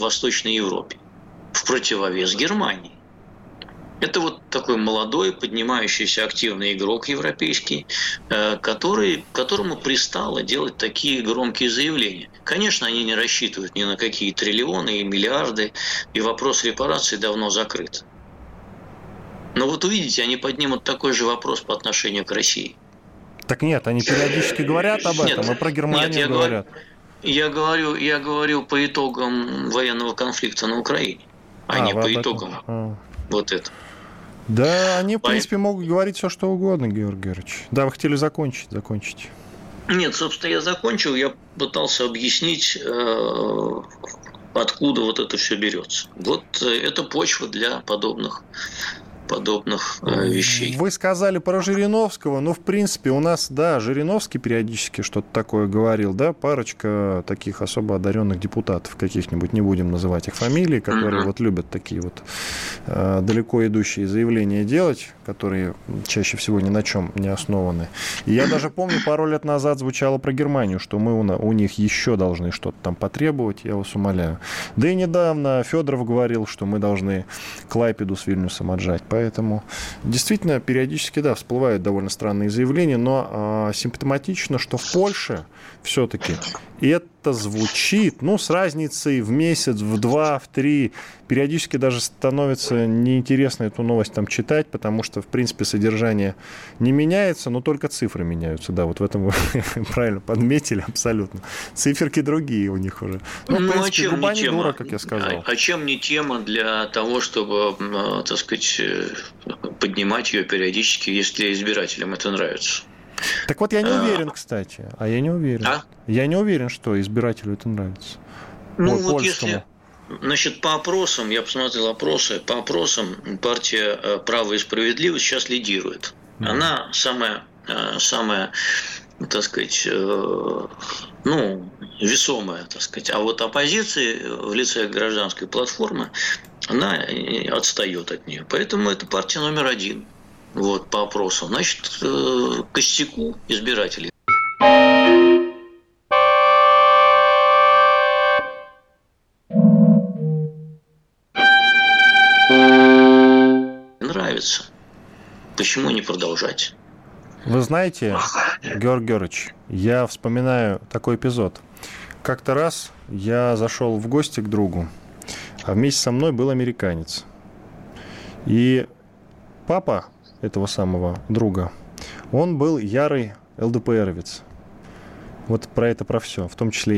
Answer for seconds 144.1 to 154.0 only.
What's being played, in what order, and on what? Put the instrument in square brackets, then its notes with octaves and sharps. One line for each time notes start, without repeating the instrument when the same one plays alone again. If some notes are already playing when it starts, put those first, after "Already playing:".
[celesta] E6 C#7
[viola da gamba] C4 A#4 D#5 [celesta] D5 G#5 C6
[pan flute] F4
[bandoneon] C5 D5 G5 C#6 D6 G6
[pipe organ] E3 F#3 G#3 A3
D#3
[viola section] G5
[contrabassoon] C3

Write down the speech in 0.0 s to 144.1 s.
Восточной Европе, в противовес Германии. Это вот такой молодой, поднимающийся активный игрок европейский, э, который, которому пристало делать такие громкие заявления. Конечно, они не рассчитывают ни на какие триллионы и миллиарды, и вопрос репараций давно закрыт. Но вот увидите, они поднимут такой же вопрос по отношению к России– так нет, они периодически говорят об этом, нет, и про Германию нет, я говорят. Я говорю, я говорю по итогам военного конфликта на Украине, а, а не по итогам а. вот это. Да, они, в принципе, могут говорить все, что угодно, Георгий Георгиевич. Да, вы хотели закончить, закончить. Нет, собственно, я закончил. Я пытался объяснить, э, откуда вот это все берется. Вот э, это почва для подобных подобных э, вещей. Вы сказали про Жириновского, ну, в принципе, у нас, да, Жириновский периодически что-то такое говорил, да, парочка таких особо одаренных депутатов каких-нибудь, не будем называть их фамилии, которые uh-huh. вот любят такие вот э, далеко идущие заявления делать, которые чаще всего ни на чем не основаны. И я даже помню, пару лет назад звучало про Германию, что мы у, у них еще должны что-то там потребовать, я вас умоляю. Да и недавно Федоров говорил, что мы должны Клайпеду с Вильнюсом отжать. Поэтому действительно периодически, да, всплывают довольно странные заявления, но э, симптоматично, что в Польше все-таки это звучит, ну, с разницей в месяц, в два, в три. Периодически даже становится неинтересно эту новость там читать, потому что, в принципе, содержание не меняется, но только цифры меняются. Да, вот в этом вы правильно подметили абсолютно. Циферки другие у них уже. Ну, ну в принципе, а чем губа не, не дура, как я сказал. А, а чем не тема для того, чтобы, так сказать, э, поднимать ее периодически, если избирателям это нравится? Так вот, я не а. уверен, кстати. А я не уверен. А? Я не уверен, что избирателю это нравится. Ну, Ой, вот польскому. если... Значит, по опросам, я посмотрел опросы, по опросам партия э, «Право и справедливость» сейчас лидирует. Она самая, э, самая так сказать, э, ну, весомая, так сказать. А вот оппозиции в лице гражданской платформы, она отстает от нее. Поэтому это партия номер один. Вот, по опросу, значит, э, костяку избирателей